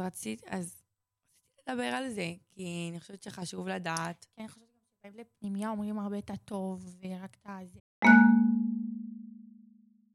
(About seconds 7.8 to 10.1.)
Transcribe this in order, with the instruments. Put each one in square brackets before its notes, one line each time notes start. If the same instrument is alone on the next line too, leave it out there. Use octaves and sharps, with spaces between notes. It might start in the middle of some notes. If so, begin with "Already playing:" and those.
[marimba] G#3 A#3 F#6